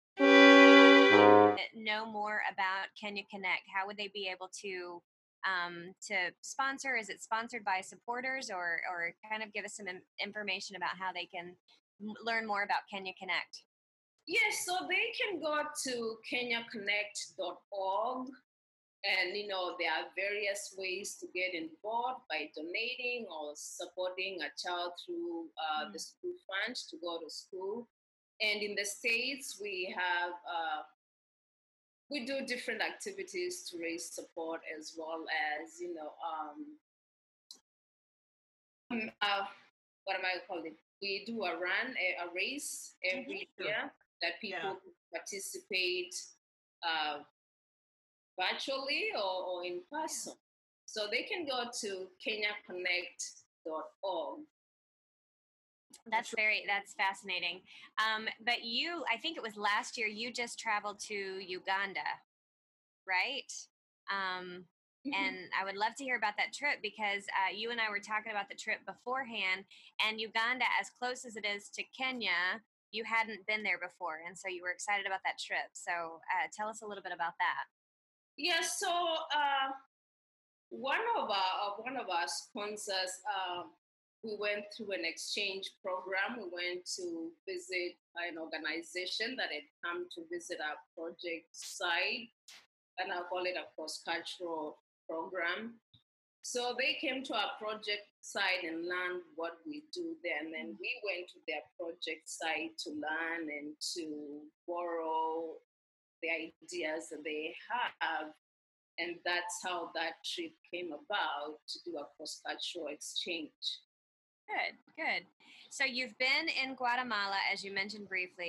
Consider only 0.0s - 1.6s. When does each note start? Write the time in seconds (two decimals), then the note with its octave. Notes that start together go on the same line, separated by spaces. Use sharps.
0.21 C#4 G4 B4
1.11 G#2